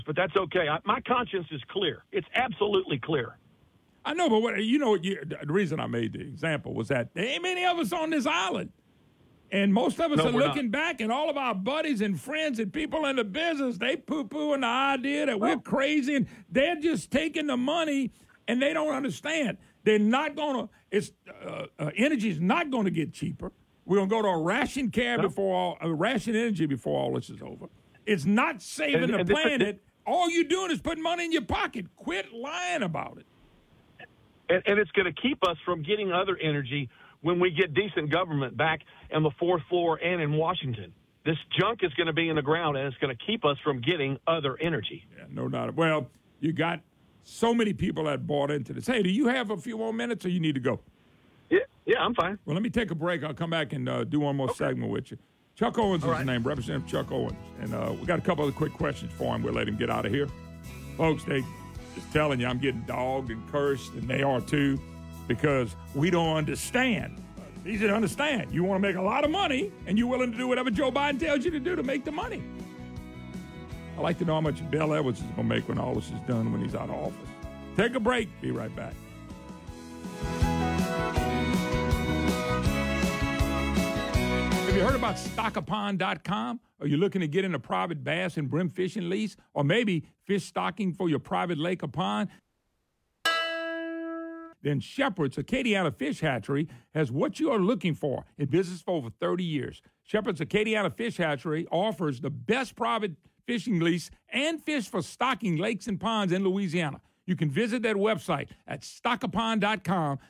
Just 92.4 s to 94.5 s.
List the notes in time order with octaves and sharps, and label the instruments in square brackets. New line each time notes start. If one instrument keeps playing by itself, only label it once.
[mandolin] E4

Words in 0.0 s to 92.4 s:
But that's okay. I, my conscience is clear. It's absolutely clear. I know, but what you know, you, the reason I made the example was that there ain't many of us on this island. And most of us No, are we're looking back, and all of our buddies and friends and people in the business, they poo pooing the idea that we're crazy, and they're just taking the money, and they don't understand. They're not going to. It's uh, uh, energy is not going to get cheaper. We're going to go to a ration care before all, a ration energy before all this is over. It's not saving And- the and this- planet. all you're doing is putting money in your pocket. Quit lying about it. and, and it's going to keep us from getting other energy when we get decent government back on the fourth floor and in Washington. This junk is going to be in the ground, and it's going to keep us from getting other energy. Yeah, no doubt. Well, you got so many people that bought into this. Hey, do you have a few more minutes, or you need to go? Yeah, yeah, I'm fine. Well, let me take a break. I'll come back and uh, do one more segment with you. Chuck Owens is his name, Representative Chuck Owens, and uh, we got a couple of quick questions for him. We'll let him get out of here, folks. They just telling you, I'm getting dogged and cursed, and they are too, because we don't understand. Easy to understand. You want to make a lot of money, and you're willing to do whatever Joe Biden tells you to do to make the money. I'd like to know how much Bill Edwards is going to make when all this is done when he's out of office. Take a break. Be right back. Have you heard about stockapond.com? Are you looking to get in a private bass and brim fishing lease? Or maybe fish stocking for your private lake or pond?